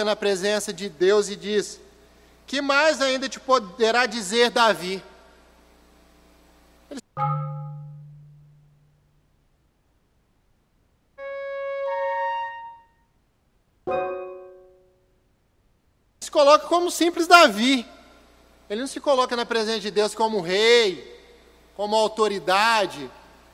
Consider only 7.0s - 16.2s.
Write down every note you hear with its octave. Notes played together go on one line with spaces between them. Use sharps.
D3 G#5 D#6 E6
C#5
A#5
F#4 C5 C#5 D#6